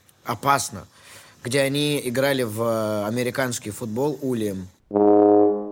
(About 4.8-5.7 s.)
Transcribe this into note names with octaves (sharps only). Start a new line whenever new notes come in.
G#2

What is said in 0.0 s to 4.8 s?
опасно. Где они играли в э, американский футбол Ульем.